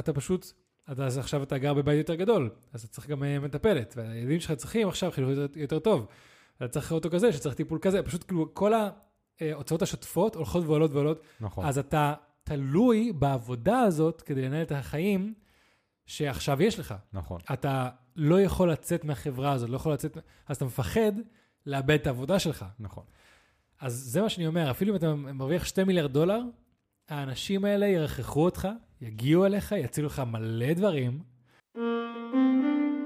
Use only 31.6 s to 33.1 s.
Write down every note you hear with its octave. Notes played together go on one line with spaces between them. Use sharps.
A#3
C4
D4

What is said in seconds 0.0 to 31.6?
אתה פשוט, אתה, אז עכשיו אתה גר בבית יותר גדול, אז אתה צריך גם אה, מטפלת, והילדים שלך צריכים עכשיו חינוך יותר, יותר טוב. אתה צריך אוטו כזה, שצריך טיפול כזה, פשוט כאילו, כל ההוצאות השוטפות הולכות ועולות ועולות, נכון. אז אתה תלוי בעבודה הזאת כדי לנהל את החיים שעכשיו יש לך. נכון. אתה לא יכול לצאת מהחברה הזאת, לא יכול לצאת, אז אתה מפחד לאבד את העבודה שלך. נכון. אז זה מה שאני אומר, אפילו אם אתה מרוויח 2 מיליארד דולר, האנשים האלה ירחכו אותך, יגיעו אליך, יצילו לך מלא דברים,